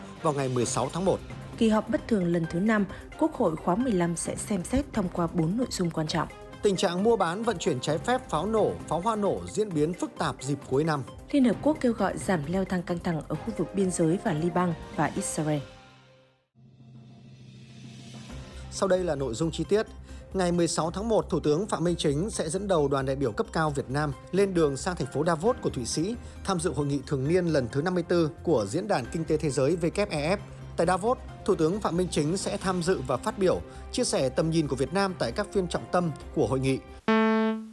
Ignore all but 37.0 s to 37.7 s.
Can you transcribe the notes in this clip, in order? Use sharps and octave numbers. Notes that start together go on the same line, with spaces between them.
A3